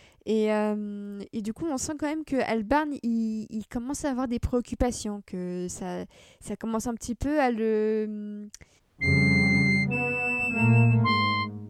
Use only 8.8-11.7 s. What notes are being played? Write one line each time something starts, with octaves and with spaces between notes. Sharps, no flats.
F2 C#3 G3 C7
B3 E7
A#2 A3 A#3
G#2 C6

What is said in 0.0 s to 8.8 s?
Et, euh, et, du coup, on sent quand même que Albarn, il, il, commence à avoir des préoccupations, que ça, ça commence un petit peu à le,